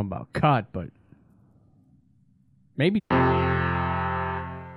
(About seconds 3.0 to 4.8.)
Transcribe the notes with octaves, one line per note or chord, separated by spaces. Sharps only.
F2 C3